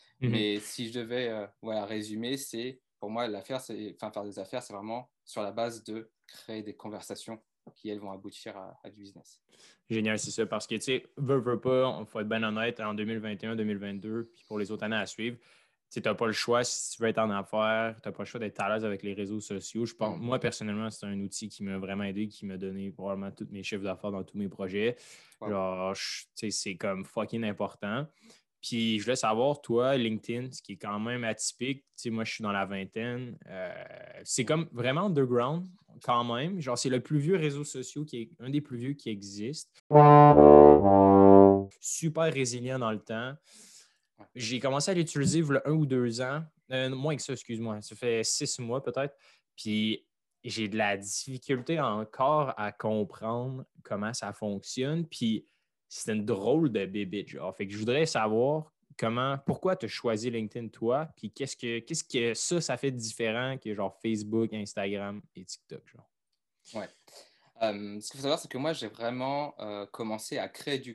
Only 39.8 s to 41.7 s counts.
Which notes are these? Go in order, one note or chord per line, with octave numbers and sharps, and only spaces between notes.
D3
D2
G2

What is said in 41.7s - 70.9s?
super résilient dans le temps. J'ai commencé à l'utiliser il y a un ou deux ans, euh, moins que ça, excuse-moi, ça fait six mois peut-être. Puis j'ai de la difficulté encore à comprendre comment ça fonctionne. Puis c'est une drôle de bébé, genre. Fait que je voudrais savoir comment, pourquoi tu as choisi LinkedIn toi, puis qu'est-ce que, qu'est-ce que ça, ça fait de différent que genre Facebook, Instagram et TikTok, genre? Ouais. Euh, ce qu'il faut savoir, c'est que moi, j'ai vraiment euh, commencé à créer du